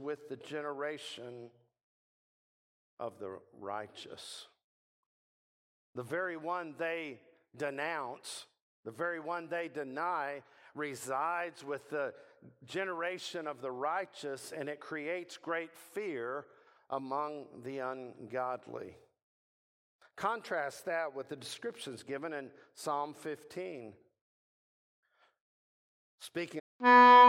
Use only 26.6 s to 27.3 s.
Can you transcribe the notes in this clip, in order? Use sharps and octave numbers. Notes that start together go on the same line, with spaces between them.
B3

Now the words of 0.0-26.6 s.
with the generation of the righteous. The very one they denounce, the very one they deny, resides with the generation of the righteous, and it creates great fear among the ungodly. Contrast that with the descriptions given in Psalm 15. Speaking